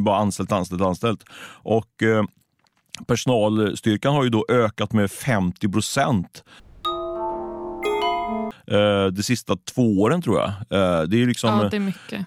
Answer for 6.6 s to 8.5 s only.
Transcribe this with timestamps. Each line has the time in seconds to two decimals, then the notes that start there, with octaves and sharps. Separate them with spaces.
6.85 E3 F4 D#6
7.15 A3
7.29 C3 D#3 G3
7.83 G#3 A#3 D4 G#4 D#6 C7
8.02 F5 B5
8.26 A3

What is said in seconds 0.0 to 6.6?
bara anställt, anställt, anställt. Och eh, Personalstyrkan har ju då ökat med 50 procent